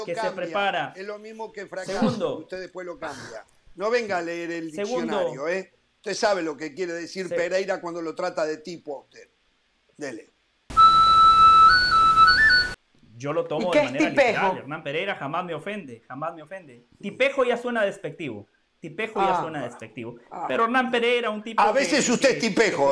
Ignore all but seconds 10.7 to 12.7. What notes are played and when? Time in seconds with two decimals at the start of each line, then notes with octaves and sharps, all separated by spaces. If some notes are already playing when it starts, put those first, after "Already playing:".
10.77 E6
11.69 F#6
11.92 E6
12.15 E6
12.26 F#6
12.38 A6
12.49 F#6